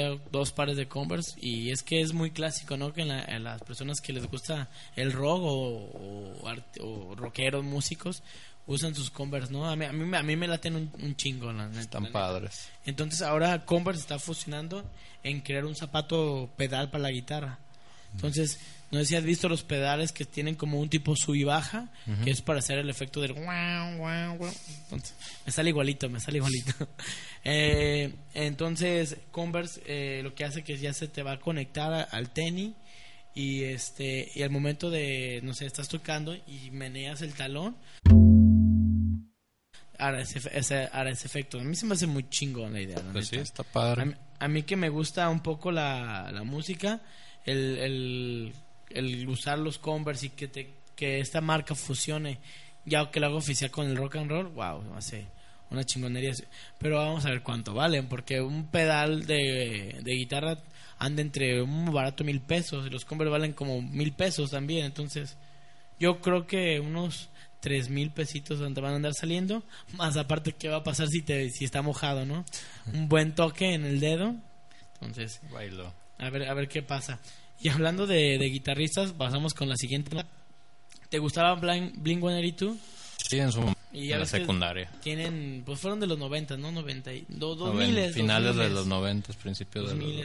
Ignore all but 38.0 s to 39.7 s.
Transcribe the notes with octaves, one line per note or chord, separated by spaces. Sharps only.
F2 A3